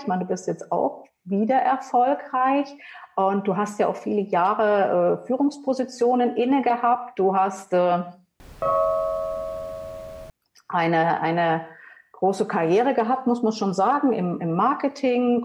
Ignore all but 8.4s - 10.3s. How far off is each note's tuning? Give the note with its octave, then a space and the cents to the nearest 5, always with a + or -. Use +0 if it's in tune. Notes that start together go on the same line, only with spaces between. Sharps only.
C#5 +0 E5 -45 C#6 +0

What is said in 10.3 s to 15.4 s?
eine, eine große Karriere gehabt, muss man schon sagen, im, im Marketing.